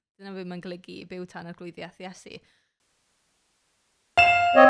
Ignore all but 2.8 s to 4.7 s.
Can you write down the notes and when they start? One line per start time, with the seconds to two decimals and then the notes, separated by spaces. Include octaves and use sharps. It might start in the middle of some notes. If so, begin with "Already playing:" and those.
4.18 F5 E7
4.56 C4 C#5 D#5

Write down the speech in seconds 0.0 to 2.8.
dyna beth mae'n golygu i byw tan yr glwyddiaeth Iesu.